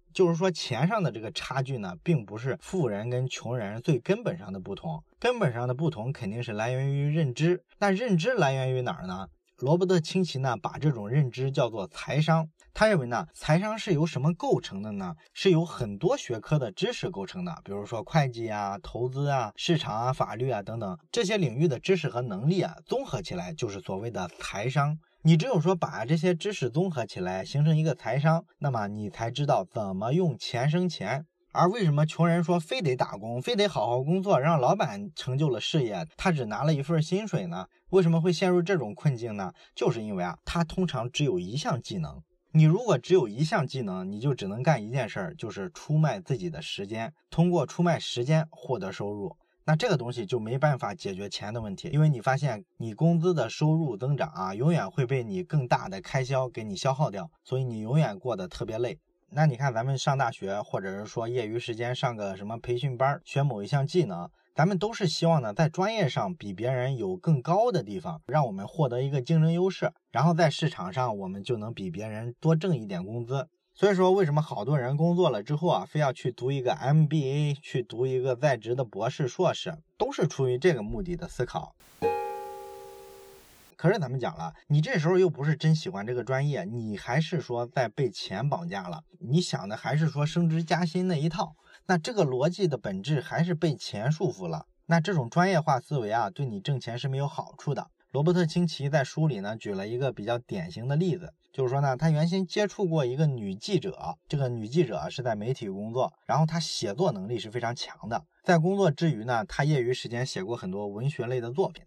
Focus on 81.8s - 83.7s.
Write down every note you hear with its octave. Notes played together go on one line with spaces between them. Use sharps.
G4 A#4 C5 G#5